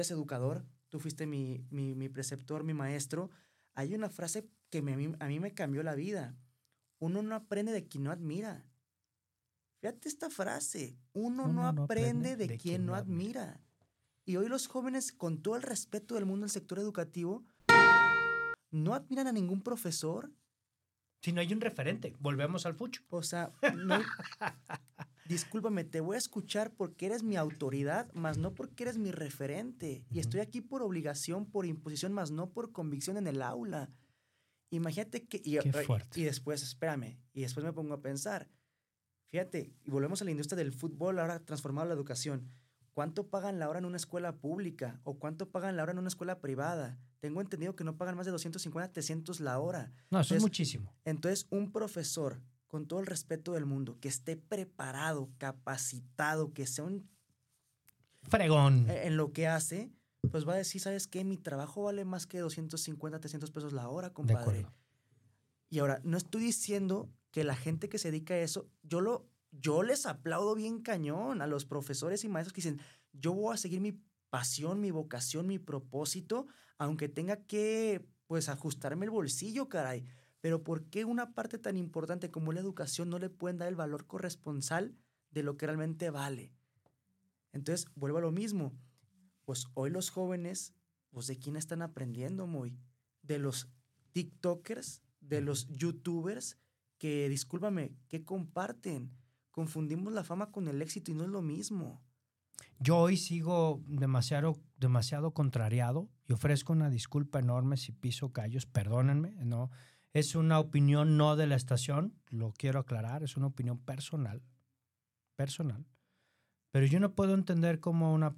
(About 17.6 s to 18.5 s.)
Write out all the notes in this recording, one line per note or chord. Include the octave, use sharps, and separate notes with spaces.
A#4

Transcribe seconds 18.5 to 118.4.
no admiran a ningún profesor. Si no hay un referente, volvemos al fucho. O sea, discúlpame, te voy a escuchar porque eres mi autoridad, más no porque eres mi referente. Y estoy aquí por obligación, por imposición, más no por convicción en el aula. Imagínate que... Y, y después, espérame, y después me pongo a pensar, fíjate, y volvemos a la industria del fútbol, ahora transformado la educación. ¿Cuánto pagan la hora en una escuela pública o cuánto pagan la hora en una escuela privada? Tengo entendido que no pagan más de 250, 300 la hora. No, eso es muchísimo. Entonces, un profesor, con todo el respeto del mundo, que esté preparado, capacitado, que sea un... Fregón. En lo que hace, pues va a decir, ¿sabes qué? Mi trabajo vale más que 250, 300 pesos la hora, compadre. Y ahora, no estoy diciendo que la gente que se dedica a eso, yo, lo, yo les aplaudo bien cañón a los profesores y maestros que dicen, yo voy a seguir mi pasión, mi vocación, mi propósito, aunque tenga que, pues, ajustarme el bolsillo, caray. Pero ¿por qué una parte tan importante como la educación no le pueden dar el valor corresponsal de lo que realmente vale? Entonces, vuelvo a lo mismo pues hoy los jóvenes, pues de quién están aprendiendo muy? De los TikTokers, de los YouTubers, que discúlpame, que comparten. Confundimos la fama con el éxito y no es lo mismo. Yo hoy sigo demasiado, demasiado contrariado y ofrezco una disculpa enorme si piso callos, perdónenme, no. Es una opinión no de la estación, lo quiero aclarar, es una opinión personal, personal. Pero yo no puedo entender cómo una